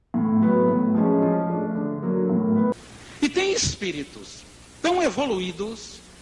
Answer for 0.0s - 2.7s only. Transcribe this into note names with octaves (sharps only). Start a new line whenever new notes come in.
A2
F#3 B3
A2
F3 G#3 C#4
F3
A3 D4
D3
F#3 A#3
A2
B3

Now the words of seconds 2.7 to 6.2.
E tem espíritos tão evoluídos